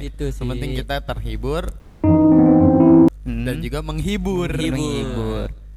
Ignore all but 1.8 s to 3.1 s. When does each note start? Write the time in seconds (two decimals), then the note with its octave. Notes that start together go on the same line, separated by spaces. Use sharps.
2.04 F#2 E3 D#4
2.32 C4
2.39 B3
2.46 C4
2.60 F#2 E3 C4
2.80 E4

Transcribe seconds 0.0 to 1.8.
gitu Yang penting sih. kita terhibur